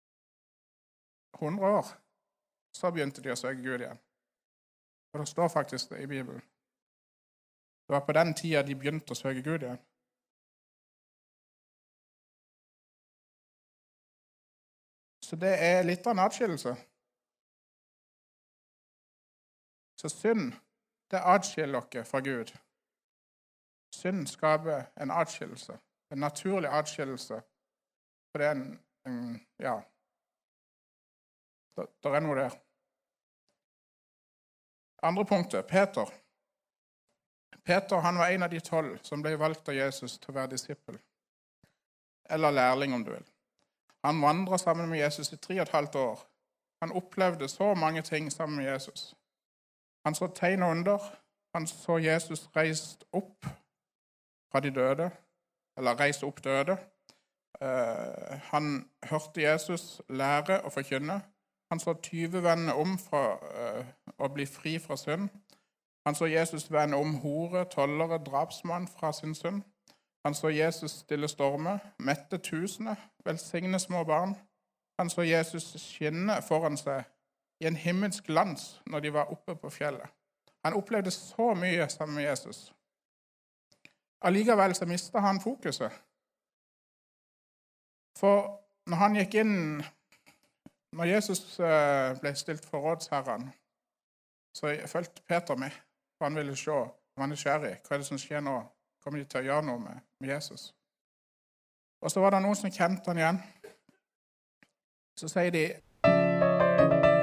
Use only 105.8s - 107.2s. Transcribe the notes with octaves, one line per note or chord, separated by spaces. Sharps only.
C#3 F3 D5 E5
C#5 D#5
C5 D5
C#3 E3 C#5 D#5
D5 E5
D5 E5